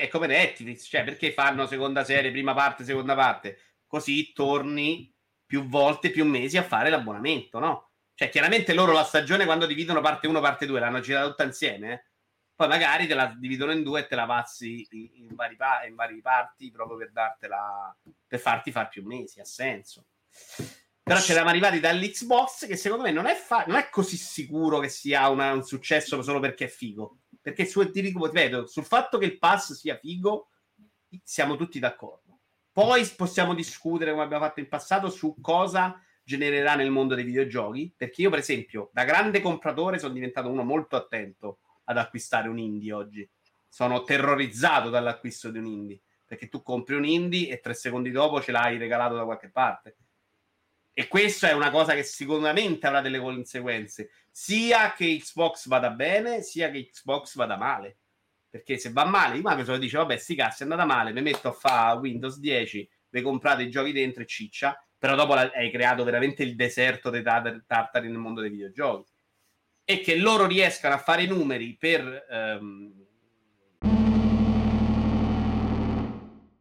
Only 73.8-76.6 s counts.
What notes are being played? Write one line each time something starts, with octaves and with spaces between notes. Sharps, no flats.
D#1 G#3 A3